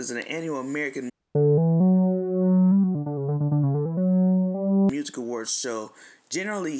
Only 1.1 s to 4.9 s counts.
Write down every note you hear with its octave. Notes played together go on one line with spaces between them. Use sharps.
D3
E3
F#3
G3
F#3
D3
D3
C#3
D3
D3
D3
C#3
D3
E3
F#3
G3